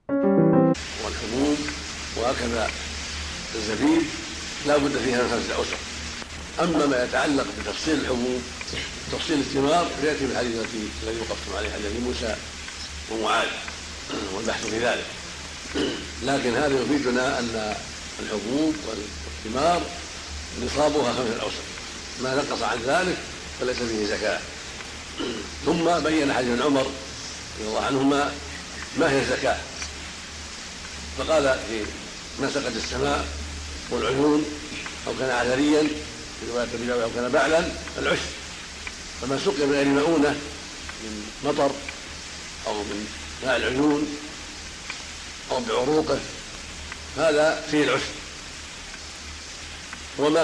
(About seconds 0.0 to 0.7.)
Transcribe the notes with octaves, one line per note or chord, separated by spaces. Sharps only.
C#4
G3
E3
C4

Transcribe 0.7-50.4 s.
والحبوب وهكذا الزبيب لا بد فيها من خمسة أسر. أما ما يتعلق بتفصيل الحبوب تفصيل الثمار فيأتي في الحديث الذي وقفتم عليه حديث موسى ومعاذ والبحث في ذلك. لكن هذا يفيدنا أن الحبوب والثمار نصابها خمسة أوسق ما نقص عن ذلك فليس فيه زكاة. ثم بين حديث عمر رضي الله عنهما ما هي الزكاة. فقال في ما سقت السماء والعيون أو كان عذريا في رواية أو كان بعلا العشر فما سقي من غير مؤونة من مطر أو من ماء العيون أو بعروقه هذا فيه العشر وما